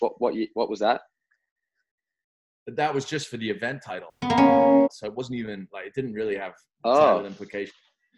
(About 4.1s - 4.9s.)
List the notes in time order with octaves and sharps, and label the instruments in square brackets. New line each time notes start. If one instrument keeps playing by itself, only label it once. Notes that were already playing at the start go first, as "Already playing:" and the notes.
[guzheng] B3
A#3
C#4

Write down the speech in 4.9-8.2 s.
So it wasn't even like it didn't really have oh. title implications.